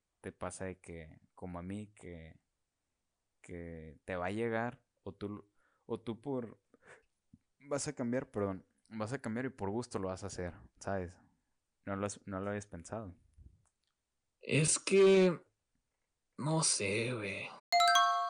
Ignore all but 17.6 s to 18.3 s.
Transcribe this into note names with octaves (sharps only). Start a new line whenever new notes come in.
F5
E6
G6
C#6